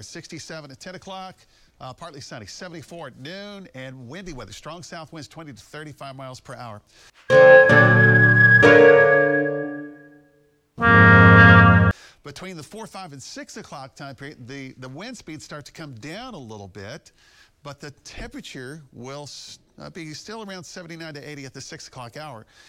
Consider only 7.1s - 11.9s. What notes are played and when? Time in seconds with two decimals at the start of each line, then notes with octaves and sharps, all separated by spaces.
7.30 F2 D3 C4 G#6
7.69 A#2 D3 F#3 D4 A4
8.63 D3 D4 A#4 B4 C#5 F5
10.81 F2 G#2 A#3